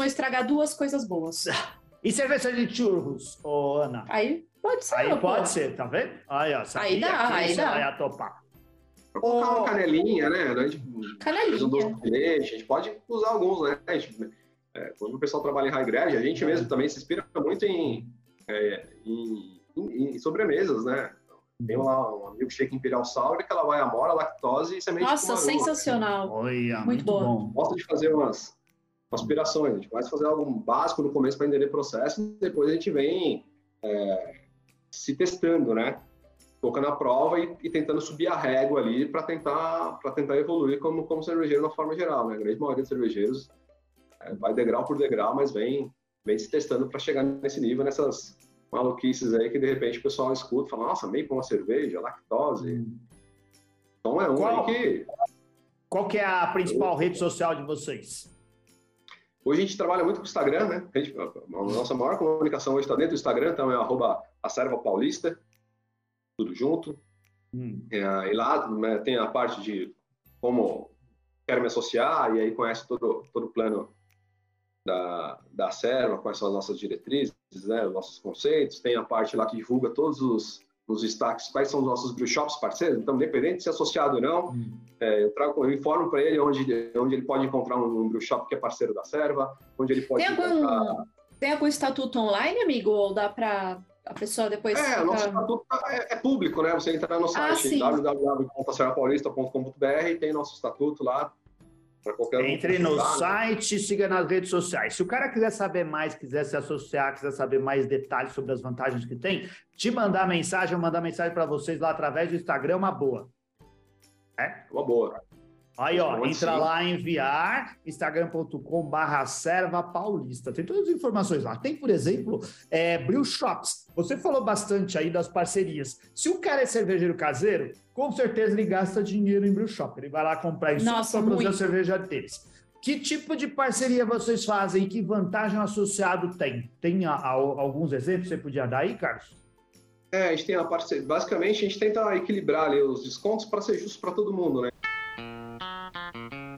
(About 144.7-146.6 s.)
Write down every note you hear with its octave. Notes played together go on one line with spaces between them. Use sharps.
A4
A#2
F#3
F3
A#2
C#3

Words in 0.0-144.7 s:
vão estragar duas coisas boas. E cerveja de churros, ô Ana? Aí pode ser. Aí pode ser, tá vendo? Aí, ó, aí dá, aí dá. Vai topar. Pra colocar uma canelinha, né? A gente, canelinha. Um doce de leite, a gente pode usar alguns, né? A gente, é, quando o pessoal trabalha em high grade, a gente mesmo também se inspira muito em, é, em, em, em sobremesas, né? Tem lá uma milkshake imperial sour que ela vai amora, lactose e semente Nossa, sensacional. Olha, muito, muito bom. bom. Gosto de fazer umas aspirações. A gente vai fazer algo básico no começo para entender o processo, depois a gente vem é, se testando, né? Colocando a prova e, e, tentando subir a régua ali para tentar, tentar evoluir como, como cervejeiro na forma geral, né? A grande maioria dos cervejeiros é, vai degrau por degrau, mas vem, vem se testando para chegar nesse nível, nessas maluquices aí que de repente o pessoal escuta fala, nossa, meio com uma cerveja, lactose. Então é um qual, que. Qual que é a principal rede social de vocês? Hoje a gente trabalha muito com o Instagram, né? A, gente, a nossa maior comunicação hoje está dentro do Instagram, então é arroba a Paulista, tudo junto. Hum. É, e lá né, tem a parte de como quero me associar, e aí conhece todo, todo o plano da, da Serva, quais são as nossas diretrizes, né, os nossos conceitos, tem a parte lá que divulga todos os, os destaques, quais são os nossos brew shops parceiros, então, independente de ser associado ou não, hum. é, eu, trago, eu informo para ele onde, onde ele pode encontrar um, um brew shop que é parceiro da Serva, onde ele pode tem algum, Tem algum estatuto online, amigo, ou dá para a pessoa depois... É, o nosso estatuto é, é, público, né, você entra no site ah, www.servapaulista.com.br e tem nosso estatuto lá, entre no site, siga nas redes sociais. Se o cara quiser saber mais, quiser se associar, quiser saber mais detalhes sobre as vantagens que tem, te mandar mensagem, eu mandar mensagem para vocês lá através do Instagram, uma boa. É? Uma boa. Aí, ó, entra sim. lá, enviar, instagram.com barra serva paulista. Tem todas as informações lá. Tem, por exemplo, é, Brew Shops. Você falou bastante aí das parcerias. Se o cara é cervejeiro caseiro, com certeza ele gasta dinheiro em Brew Shop. Ele vai lá comprar isso para produzir a cerveja deles. Que tipo de parceria vocês fazem e que vantagem o associado tem? Tem a, a, alguns exemplos que você podia dar aí, Carlos? É, a gente tem a parceria. Basicamente, a gente tenta equilibrar ali, os descontos para ser justo para todo mundo, né?